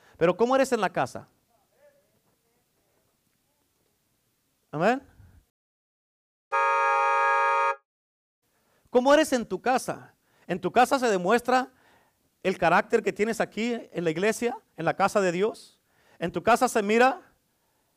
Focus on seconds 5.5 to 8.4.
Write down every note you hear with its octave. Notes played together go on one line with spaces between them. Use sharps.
G#4 A#4 C#5 G#5